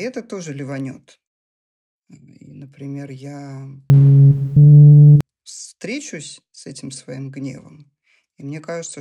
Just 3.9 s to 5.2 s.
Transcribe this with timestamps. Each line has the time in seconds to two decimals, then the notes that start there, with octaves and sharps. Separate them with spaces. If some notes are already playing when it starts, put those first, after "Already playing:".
Already playing: C#3
4.56 D3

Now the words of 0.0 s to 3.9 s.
это тоже ливанет. И, например, я